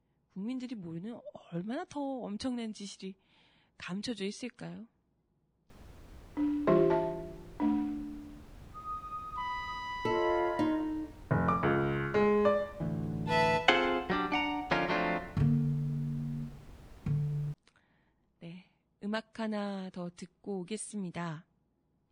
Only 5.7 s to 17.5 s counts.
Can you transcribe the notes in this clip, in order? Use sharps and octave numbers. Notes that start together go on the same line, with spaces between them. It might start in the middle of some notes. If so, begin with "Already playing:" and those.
D4
E3 G3 E4 F4 G4 E5
E5 A5
A3 D4
D#6
B5
F4 A4 C#5 D#5
D#4
F1
D6
C#2
G#3
D5
A1 D2 E3
B4 E5 A5
C4 F4 G#4 A4 C5 F#5
F#3 G3 D4
D4 F#5 A#5
D3 F3 C#4 D#4 F4 A#4
F3 F#3 A3 C4 D4 F4
D3 A#3
D3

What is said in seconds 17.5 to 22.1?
네. 음악 하나 더 듣고 오겠습니다.